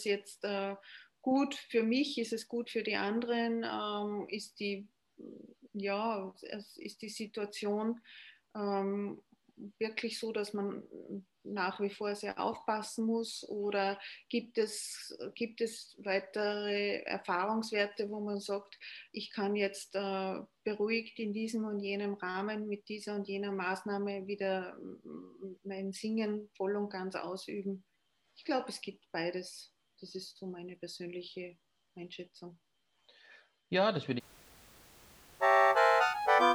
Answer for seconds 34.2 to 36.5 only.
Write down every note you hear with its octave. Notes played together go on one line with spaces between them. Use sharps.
G4 C#5 E5 A5 A#5
A#4 C5 E5 G#5 A5 F#6
F#5 A5 D#6 F6 F#6
G#5
A4 B4 D5 F#5 G5
B3 F4 D6 G6